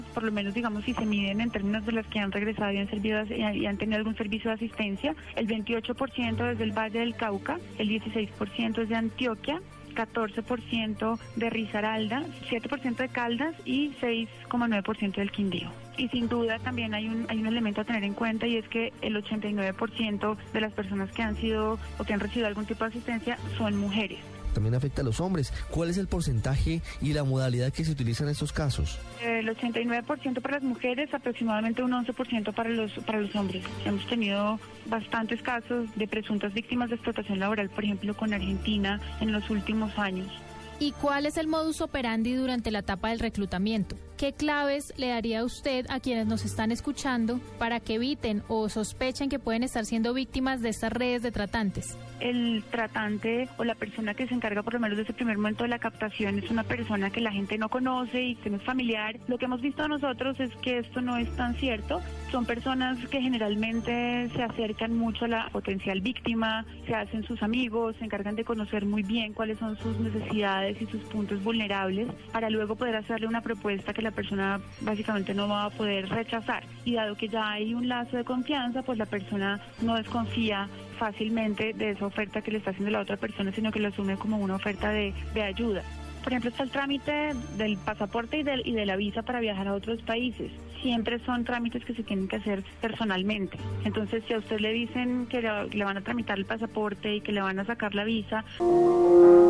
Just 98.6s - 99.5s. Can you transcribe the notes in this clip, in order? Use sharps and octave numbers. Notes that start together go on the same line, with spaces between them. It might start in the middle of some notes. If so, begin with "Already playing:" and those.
Already playing: F#3 A#3 F4
D#3
F#3 A#3 F4
F3
G#3 D#4 A#4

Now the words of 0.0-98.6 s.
por lo menos digamos si se miden en términos de las que han regresado y han, servido, y han tenido algún servicio de asistencia, el 28% es del Valle del Cauca, el 16% es de Antioquia, 14% de Risaralda, 7% de Caldas y 6,9% del Quindío. Y sin duda también hay un, hay un elemento a tener en cuenta y es que el 89% de las personas que han sido o que han recibido algún tipo de asistencia son mujeres también afecta a los hombres. ¿Cuál es el porcentaje y la modalidad que se utiliza en estos casos? El 89% para las mujeres, aproximadamente un 11% para los, para los hombres. Hemos tenido bastantes casos de presuntas víctimas de explotación laboral, por ejemplo, con Argentina en los últimos años. ¿Y cuál es el modus operandi durante la etapa del reclutamiento? ¿Qué claves le daría a usted a quienes nos están escuchando para que eviten o sospechen que pueden estar siendo víctimas de estas redes de tratantes? El tratante o la persona que se encarga por lo menos de ese primer momento de la captación es una persona que la gente no conoce y que no es familiar. Lo que hemos visto nosotros es que esto no es tan cierto. Son personas que generalmente se acercan mucho a la potencial víctima, se hacen sus amigos, se encargan de conocer muy bien cuáles son sus necesidades y sus puntos vulnerables para luego poder hacerle una propuesta que la persona básicamente no va a poder rechazar. Y dado que ya hay un lazo de confianza, pues la persona no desconfía fácilmente de esa oferta que le está haciendo la otra persona, sino que lo asume como una oferta de, de ayuda. Por ejemplo, está el trámite del pasaporte y, del, y de la visa para viajar a otros países. Siempre son trámites que se tienen que hacer personalmente. Entonces, si a usted le dicen que le, van a tramitar el pasaporte y que le van a sacar la visa,